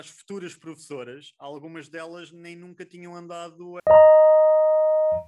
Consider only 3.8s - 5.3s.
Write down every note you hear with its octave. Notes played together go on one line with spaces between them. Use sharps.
D#5 A#5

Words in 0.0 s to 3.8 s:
as futuras professoras, algumas delas nem nunca tinham andado